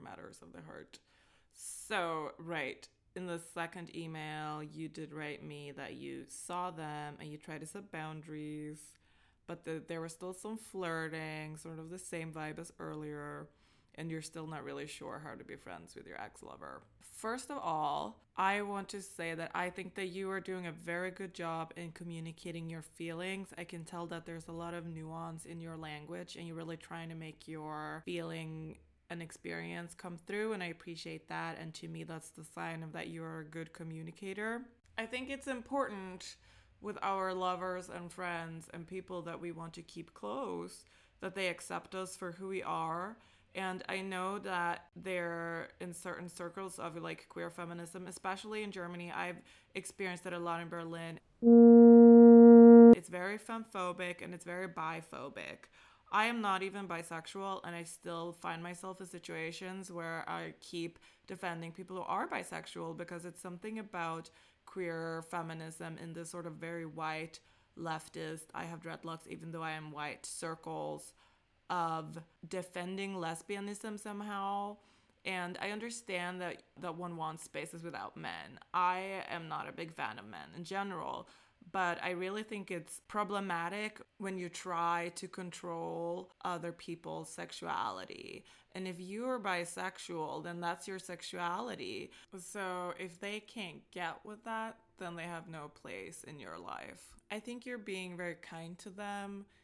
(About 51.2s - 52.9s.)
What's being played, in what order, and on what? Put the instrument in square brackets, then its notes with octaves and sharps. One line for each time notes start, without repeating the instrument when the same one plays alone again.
[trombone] A#3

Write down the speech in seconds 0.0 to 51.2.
matters of the heart. So, right, in the second email, you did write me that you saw them and you tried to set boundaries, but the, there was still some flirting, sort of the same vibe as earlier, and you're still not really sure how to be friends with your ex lover. First of all, I want to say that I think that you are doing a very good job in communicating your feelings. I can tell that there's a lot of nuance in your language, and you're really trying to make your feeling an experience come through and I appreciate that and to me that's the sign of that you're a good communicator. I think it's important with our lovers and friends and people that we want to keep close that they accept us for who we are. And I know that there in certain circles of like queer feminism, especially in Germany, I've experienced it a lot in Berlin.